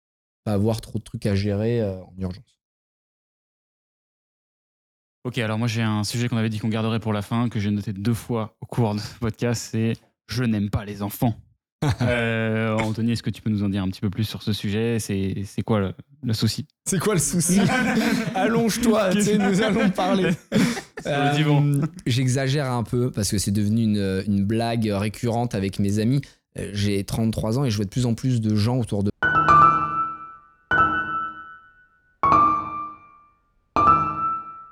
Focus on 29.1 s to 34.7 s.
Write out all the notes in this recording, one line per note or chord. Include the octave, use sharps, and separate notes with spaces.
F#6
E6
D6
E6
F#6
E6
C#6
D6
D6
E6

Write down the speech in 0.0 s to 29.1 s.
pas avoir trop de trucs à gérer en urgence. Ok, alors moi j'ai un sujet qu'on avait dit qu'on garderait pour la fin, que j'ai noté deux fois au cours de ce podcast, c'est je n'aime pas les enfants. Euh, Anthony, est-ce que tu peux nous en dire un petit peu plus sur ce sujet? C'est c'est quoi le, le souci? C'est quoi le souci? Allonge-toi, tu sais, nous allons parler. Euh, J'exagère un peu parce que c'est devenu une, une blague récurrente avec mes amis. Euh, J'ai 33 ans et je vois de plus en plus de gens autour de